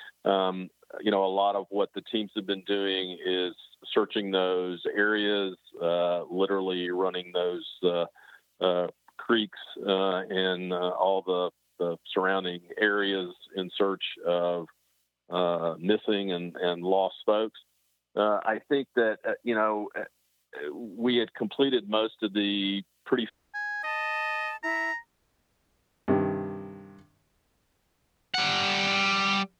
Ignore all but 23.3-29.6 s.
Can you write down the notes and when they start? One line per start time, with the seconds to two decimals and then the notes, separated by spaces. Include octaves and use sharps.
23.55 G#5
23.84 D#5 A5
24.63 E4 A#5
26.08 G2 C3 D#3
28.34 G3 F#5